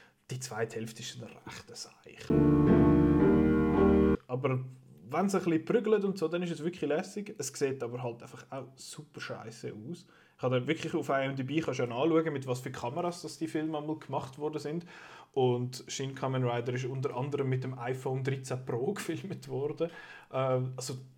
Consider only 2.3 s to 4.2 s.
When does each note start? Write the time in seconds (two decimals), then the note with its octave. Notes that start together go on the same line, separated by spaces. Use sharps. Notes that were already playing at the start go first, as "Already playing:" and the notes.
Already playing: D#2 D3 F3 A3
2.67 D#2 D3 F3 A3
3.20 D#2 D#3 G3
3.74 D#2 D#3 G3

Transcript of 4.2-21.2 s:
Aber wenn es ein bisschen prügelt und so, dann ist es wirklich lässig. Es sieht aber halt einfach auch super scheiße aus. Ich habe wirklich auf IMDb kannst du ja anschauen, mit was für Kameras das die Filme einmal gemacht worden sind. Und Shin Kamen Rider ist unter anderem mit dem iPhone 13 Pro gefilmt worden. Ähm, also